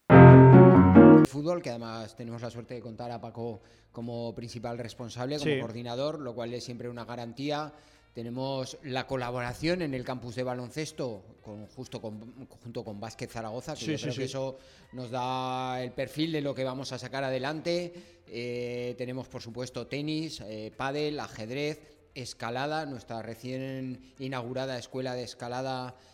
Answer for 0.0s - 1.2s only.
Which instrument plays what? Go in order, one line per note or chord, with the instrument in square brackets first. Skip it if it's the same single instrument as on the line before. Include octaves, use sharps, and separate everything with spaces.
[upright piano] F2 C3 F3
C3
F#3 C#4 F#4
F#2
D#3 A#3 C#4 F4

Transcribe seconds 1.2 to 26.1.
fútbol, que además tenemos la suerte de contar a Paco como principal responsable, como Sí. coordinador, lo cual es siempre una garantía. Tenemos la colaboración en el campus de baloncesto, con, justo con, junto con Básquet Zaragoza, que Sí, yo sí, creo sí. que eso nos da el perfil de lo que vamos a sacar adelante. Eh, tenemos, por supuesto, tenis, eh, pádel, ajedrez, escalada, nuestra recién inaugurada escuela de escalada